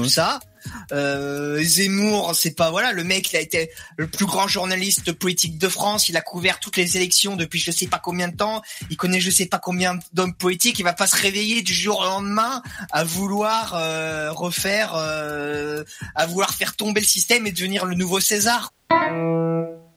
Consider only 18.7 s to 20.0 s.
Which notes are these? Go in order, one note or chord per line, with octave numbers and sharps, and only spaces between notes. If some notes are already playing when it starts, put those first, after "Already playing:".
E4
F4
D#4
E3